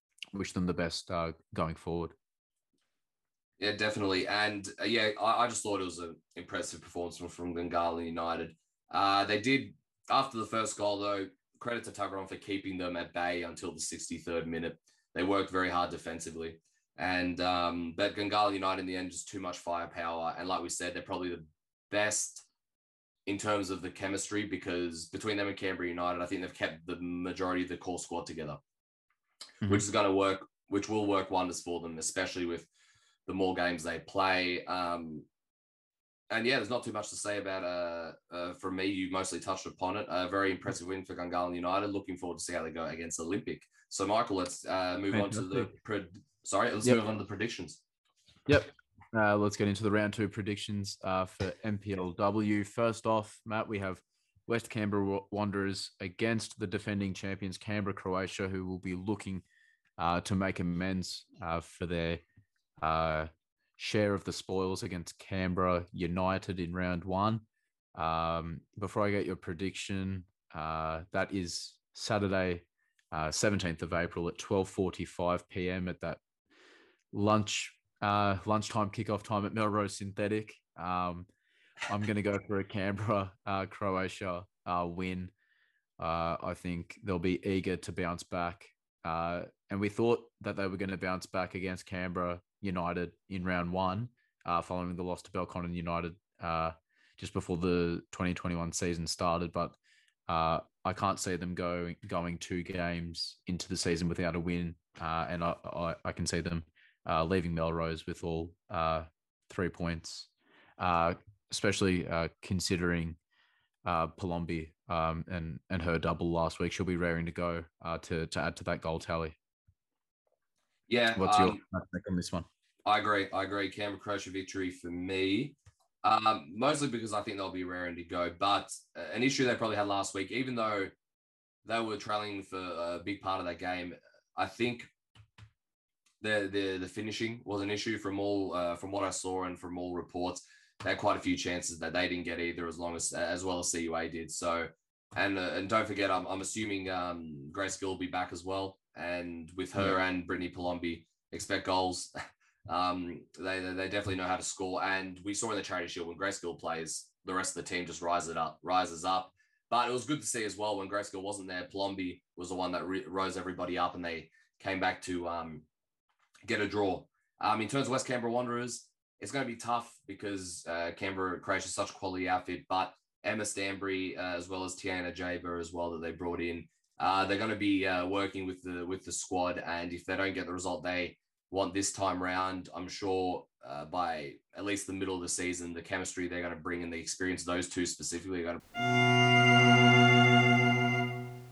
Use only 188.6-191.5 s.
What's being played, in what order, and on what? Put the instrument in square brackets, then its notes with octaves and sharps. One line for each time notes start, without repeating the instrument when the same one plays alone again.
[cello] B2 F5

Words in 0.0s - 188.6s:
wish them the best uh, going forward. Yeah, definitely. And uh, yeah, I, I, just thought it was an impressive performance from, Gungahlin United. Uh, they did, after the first goal, though, credit to Tuggeranong for keeping them at bay until the 63rd minute. They worked very hard defensively. And um, but Gungahlin United in the end just too much firepower. And like we said, they're probably the best in terms of the chemistry because between them and Canberra United, I think they've kept the majority of the core squad together, mm-hmm. which is going to work, which will work wonders for them, especially with the more games they play. Um, and yeah, there's not too much to say about uh, uh from me. You mostly touched upon it. A very impressive win for Gungahlin United. Looking forward to see how they go against Olympic. So, Michael, let's uh, move Fantastic. on to the sorry. Let's yep. move on to the predictions. Yep. Uh, let's get into the round two predictions uh, for MPLW. First off, Matt, we have West Canberra Wanderers against the defending champions Canberra Croatia, who will be looking uh, to make amends uh, for their uh, share of the spoils against Canberra United in round one. Um, before I get your prediction, uh, that is Saturday, seventeenth of April at twelve forty-five p.m. at that lunch uh, lunchtime kickoff time at Melrose Synthetic. Um, I'm going to go for a Canberra uh, Croatia uh, win. Uh, I think they'll be eager to bounce back. Uh, and we thought that they were going to bounce back against Canberra United in round one, uh, following the loss to Belconnen United uh, just before the 2021 season started. But uh, I can't see them going going two games into the season without a win, uh, and I, I, I can see them uh, leaving Melrose with all uh, three points, especially considering uh, Palombi um, and and her double last week. She'll be raring to go to to add to that goal tally. Yeah, what's um, your take on this one? I agree. I agree. Canberra Croatia victory for me. Um, mostly because I think they'll be raring to go. But an issue they probably had last week, even though they were trailing for a big part of that game, I think the the the finishing was an issue from all uh, from what I saw and from all reports. They had quite a few chances that they didn't get either, as long as as well as CUA did. So, and uh, and don't forget, I'm I'm assuming um, Grace Gill will be back as well, and with her yeah. and Brittany Palombi, expect goals. um, they they definitely know how to score, and we saw in the Charity Shield when Grace Gill plays, the rest of the team just rises up, rises up. But it was good to see as well when Grace Gill wasn't there. Palombi was the one that re- rose everybody up, and they came back to um, get a draw. Um, in terms of West Canberra Wanderers, it's going to be tough because uh, Canberra Croatia is such a quality outfit, but Emma Stanbury uh, as well as Tiana Jaber as well that they brought in. Uh, they're going to be uh, working with the with the squad, and if they don't get the result they want this time round, I'm sure uh, by at least the middle of the season, the chemistry they're going to bring and the experience those two specifically are going to